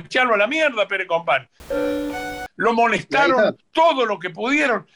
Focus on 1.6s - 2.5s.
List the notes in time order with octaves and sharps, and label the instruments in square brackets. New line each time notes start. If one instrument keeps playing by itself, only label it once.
[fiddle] D4 [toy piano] B4 C#5
[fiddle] F#5